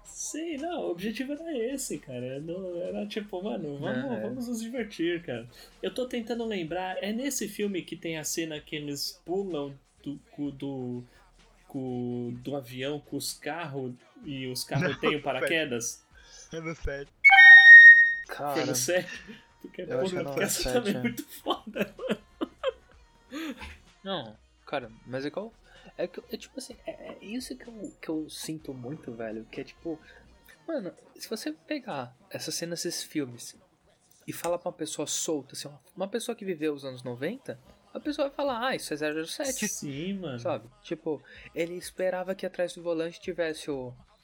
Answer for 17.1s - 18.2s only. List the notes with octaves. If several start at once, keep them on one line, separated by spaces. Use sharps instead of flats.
C#7
G5
A#6